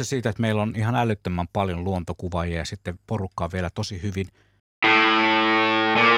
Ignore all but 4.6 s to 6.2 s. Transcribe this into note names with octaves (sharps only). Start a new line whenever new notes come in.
A2
A#2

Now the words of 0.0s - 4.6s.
se siitä, että meillä on ihan älyttömän paljon luontokuvaajia ja sitten porukkaa vielä tosi hyvin?